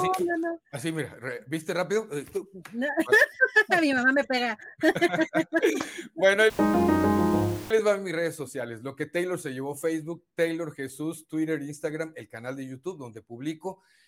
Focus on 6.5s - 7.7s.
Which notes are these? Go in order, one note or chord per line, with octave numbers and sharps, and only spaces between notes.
G#3 D#4
F#2 F4
F#2 D#4
G#3
F3
G#2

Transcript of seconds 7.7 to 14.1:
les van mis redes sociales. Lo que Taylor se llevó Facebook, Taylor Jesús, Twitter, Instagram, el canal de YouTube donde publico